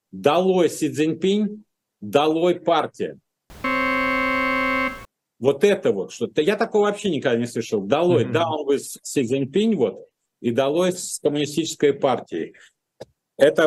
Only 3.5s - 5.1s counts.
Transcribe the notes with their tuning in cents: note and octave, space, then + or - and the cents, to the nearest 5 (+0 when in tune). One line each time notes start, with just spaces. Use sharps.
C4 +0 C#5 +0